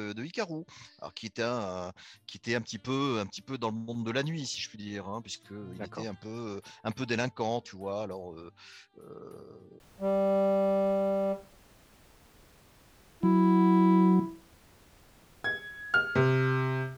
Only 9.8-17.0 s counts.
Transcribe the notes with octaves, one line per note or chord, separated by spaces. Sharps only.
G3
F#3 E4
G#6
F6
C3